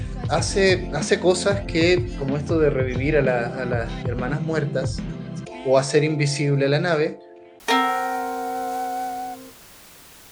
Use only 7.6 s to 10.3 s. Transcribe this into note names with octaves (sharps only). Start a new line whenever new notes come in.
C4 A#4 F#5